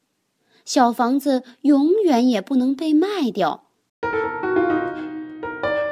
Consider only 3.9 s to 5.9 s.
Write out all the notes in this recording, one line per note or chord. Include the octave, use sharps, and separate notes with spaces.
A#4
A4
A#4
F#4
F4
D#4
A#4
D5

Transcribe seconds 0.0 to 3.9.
小房子永远也不能被卖掉，